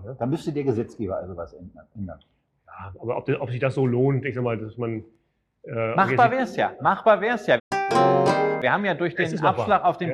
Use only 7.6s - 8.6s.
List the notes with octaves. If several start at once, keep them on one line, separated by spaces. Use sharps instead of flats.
G4
C#3 F#3 A#3 C4 F4
D#3 G3 C5
G#4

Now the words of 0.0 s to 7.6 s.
Ne? Da müsste der Gesetzgeber also was ändern. Ja, aber ob, ob sich das so lohnt, ich sag mal, dass man Äh, machbar wäre es ja, machbar wäre es ja.